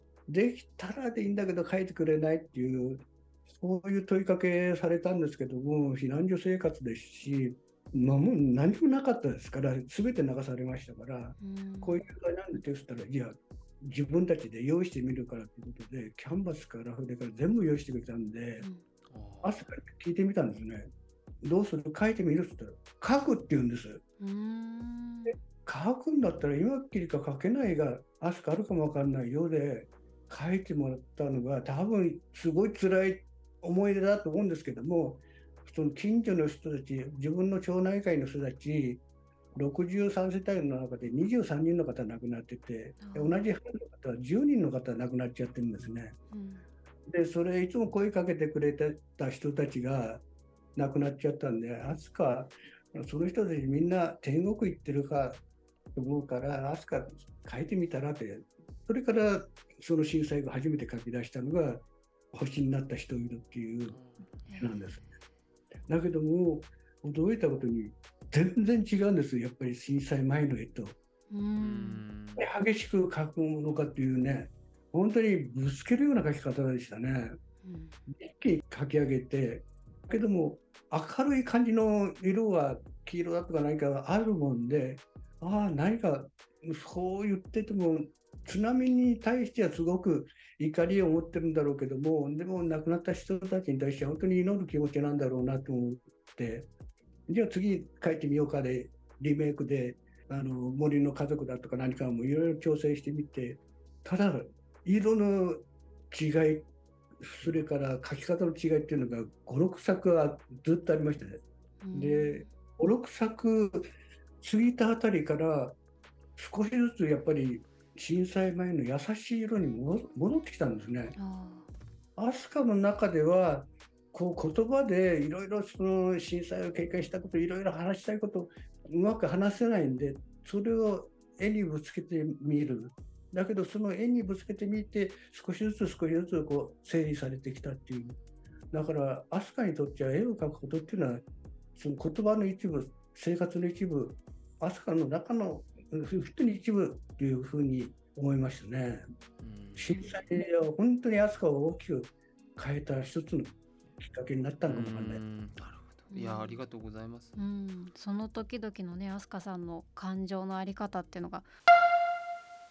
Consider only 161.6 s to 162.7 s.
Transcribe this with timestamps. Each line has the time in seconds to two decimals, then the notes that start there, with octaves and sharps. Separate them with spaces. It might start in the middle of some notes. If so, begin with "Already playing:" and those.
161.68 F5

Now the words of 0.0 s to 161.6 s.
できたらでいいんだけど書いてくれないっていうそういう問いかけされたんですけども避難所生活ですし、まあ、もう何もなかったですから全て流されましたからうんこういう状態なんでって言ったらいや自分たちで用意してみるからということでキャンバスから筆から全部用意してくれたんで。うん朝から聞いてみたんですね。どうする書いてみるって言ったら、書くって言うんです。うん書くんだったら今っきりか書けないが、明日あるかもわかんないようで、書いてもらったのが、多分すごい辛い思い出だと思うんですけども、その近所の人たち、自分の町内会の人たち、63世帯の中で23人の方亡くなってて、で同じ班の方は10人の方亡くなっちゃってるんですね。うんで、それいつも声かけてくれてた人たちが亡くなっちゃったんで、飛鳥、その人たちみんな天国行ってるかと思うから、飛鳥書いてみたらって、それからその震災が初めて書き出したのが、星になった人いるっていう絵なんです。だけども、驚いたことに、全然違うんですよ、やっぱり震災前の絵と。ううんん激しく描くものかっていうね、本当にぶつけるような描き方でしたね。うん一気に描き上げて、けども明るい感じの色は黄色だとか何かがあるもんで、ああ、何かそう言ってても、津波に対してはすごく怒りを持ってるんだろうけども、でも亡くなった人たちに対して本当に祈る気持ちなんだろうなと思って、じゃあ次書いてみようかで、リメイクで、あの森の家族だとか何かもいろいろ調整してみて、ただ、色の違い、それから書き方の違いっていうのが5、6作はずっとありましたね。うん。で 5、6作過ぎたあたりから 少しずつやっぱり震災前の優しい色に戻戻ってきたんですね。あ飛鳥の中ではこう言葉でいろいろその震災を経験したこといろいろ話したいことうまく話せないんでそれを絵にぶつけてみる。だけどその絵にぶつけてみて少しずつ少しずつこう整理されてきたっていう。だから飛鳥にとっては絵を描くことっていうのはその言葉の一部、生活の一部、飛鳥の中の本当に一部というふうに思いましたね。うん震災は本当に飛鳥を大きく変えた一つのきっかけになったのかもわかんない。なるほどいやありがとうございますうん、その時々のね飛鳥さんの感情のあり方っていうのが